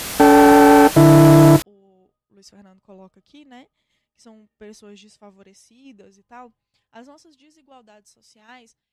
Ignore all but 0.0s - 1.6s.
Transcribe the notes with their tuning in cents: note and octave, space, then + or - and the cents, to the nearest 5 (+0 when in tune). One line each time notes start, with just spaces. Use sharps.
D4 -45 A4 +0 G5 -30
D3 +15 E4 +0